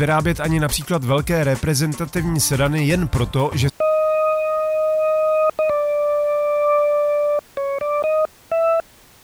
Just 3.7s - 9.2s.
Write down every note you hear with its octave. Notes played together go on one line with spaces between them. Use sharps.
D#5
D#5
D5
C#5
D5
D#5
E5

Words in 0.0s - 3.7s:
vyrábět ani například velké reprezentativní sedany jen proto, že